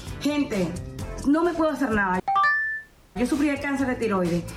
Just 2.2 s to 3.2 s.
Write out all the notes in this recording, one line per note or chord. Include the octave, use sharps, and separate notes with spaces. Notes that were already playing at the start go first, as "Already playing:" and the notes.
G5
D6
A6